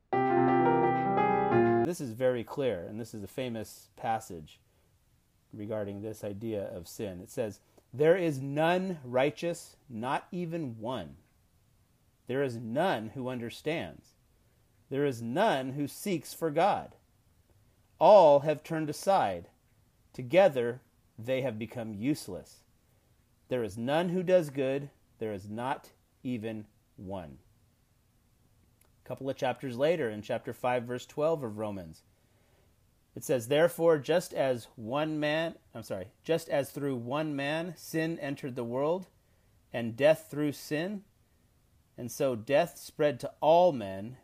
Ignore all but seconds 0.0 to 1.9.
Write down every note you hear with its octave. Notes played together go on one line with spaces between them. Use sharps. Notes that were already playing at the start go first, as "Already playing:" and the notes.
C3 G4
F4
C3
G4
E3
A#4
C3 G4
G3
G#4
G3
A#2 F4